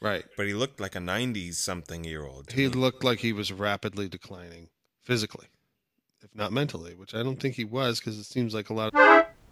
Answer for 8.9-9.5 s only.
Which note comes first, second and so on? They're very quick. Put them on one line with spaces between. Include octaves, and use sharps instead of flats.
D4 C5 G#4 E4 E5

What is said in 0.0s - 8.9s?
right. But he looked like a ninety-something year old. He me. looked like he was rapidly declining physically. if not mentally, which I don't think he was because it seems like a lot